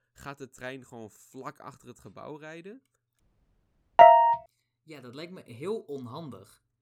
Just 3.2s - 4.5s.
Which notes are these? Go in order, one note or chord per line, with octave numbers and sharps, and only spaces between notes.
E5 F5 A#5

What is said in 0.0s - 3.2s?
Gaat de trein gewoon vlak achter het gebouw rijden?